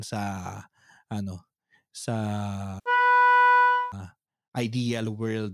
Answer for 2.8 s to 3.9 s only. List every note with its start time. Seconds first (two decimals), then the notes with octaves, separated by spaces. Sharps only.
2.87 B4